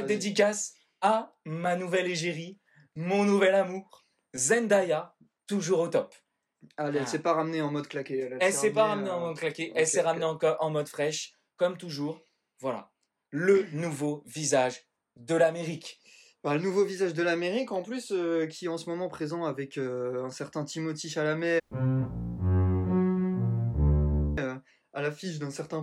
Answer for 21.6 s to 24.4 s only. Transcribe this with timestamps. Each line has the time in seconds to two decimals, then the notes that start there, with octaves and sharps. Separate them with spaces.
21.73 C3
22.08 A#1
22.42 F#2
22.89 F#3
23.35 A#2
23.76 D2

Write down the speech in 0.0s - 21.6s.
Vas-y, vas-y. dédicace à ma nouvelle égérie, mon nouvel amour, Zendaya, toujours au top. Allez, elle Ah. s'est pas ramenée en mode claqué. Elle s'est pas ramenée euh, en mode claqué, elle s'est ramenée en, en mode fraîche, comme toujours. Voilà, le nouveau visage de l'Amérique. Bah, le nouveau visage de l'Amérique, en plus, euh, qui est en ce moment présent avec euh, un certain Timothy Chalamet